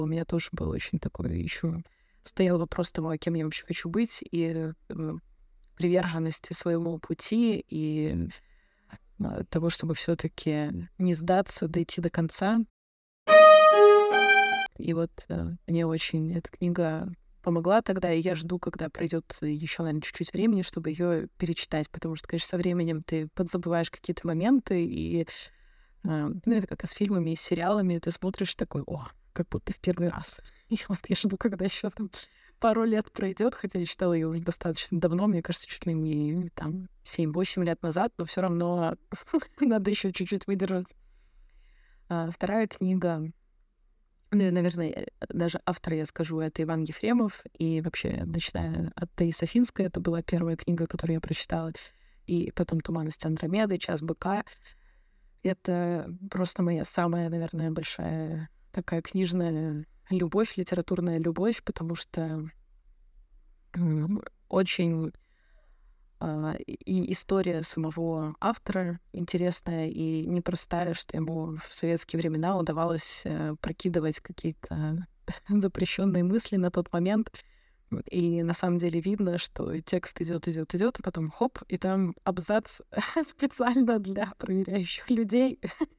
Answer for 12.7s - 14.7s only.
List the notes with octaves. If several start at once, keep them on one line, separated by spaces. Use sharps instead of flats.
D#5
G#4
G5